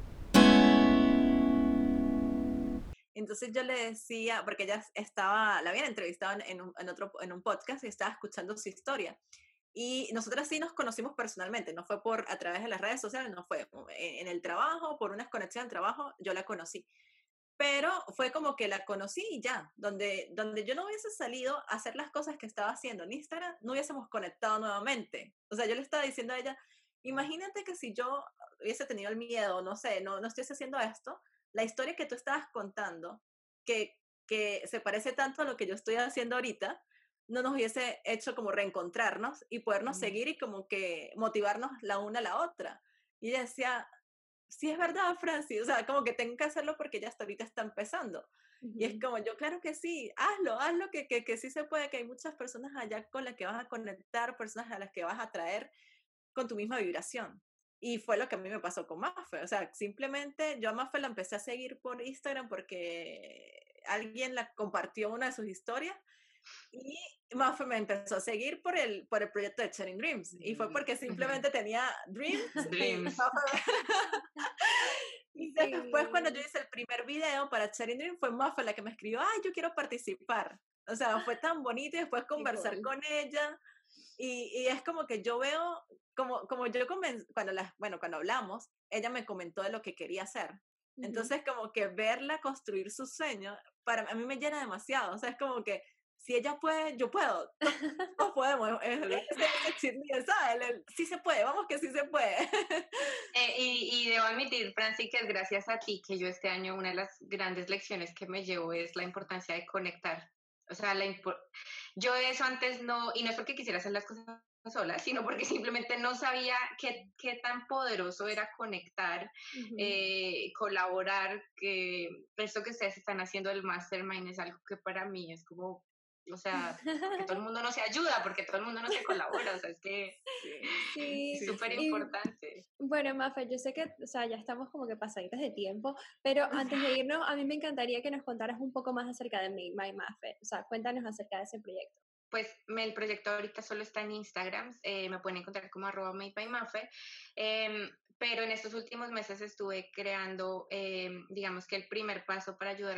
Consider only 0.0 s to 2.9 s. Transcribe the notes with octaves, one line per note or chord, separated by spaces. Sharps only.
G#3 A3 B3 C#4 E4